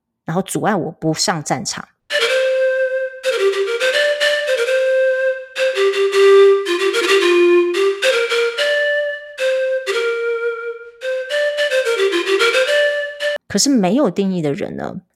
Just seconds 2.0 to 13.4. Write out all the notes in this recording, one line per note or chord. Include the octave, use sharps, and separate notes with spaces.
D5
A#4
C5
C5
A#4
G4
G4
A#4
C5
D5
D5
C5
A#4
C5
C5
G4
G4
G4
F4
G4
A#4
F4
G4
F4
G4
C5
A#4
A#4
D5
C5
G4
A#4
C5
D5
D5
C5
A#4
G4
F4
G4
A#4
C5
D5
D5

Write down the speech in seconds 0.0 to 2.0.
然后阻碍我不上战场。